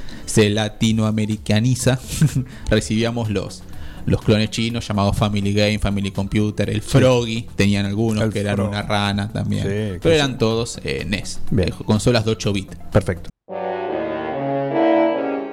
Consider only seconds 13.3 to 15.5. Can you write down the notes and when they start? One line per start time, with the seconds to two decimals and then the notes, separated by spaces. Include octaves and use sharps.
13.49 G2 F#3
13.87 D#2 A2
14.32 C#3
14.71 D3 A#3 E4
15.12 G#2 C3 C#4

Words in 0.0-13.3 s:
se latinoamericaniza, recibíamos los, los clones chinos llamados Family Game, Family Computer, el Froggy, tenían algunos El que eran Frog. una rana también. Sí, pero eran sí. todos eh, NES, Bien. eh, consolas de 8 bits. Perfecto.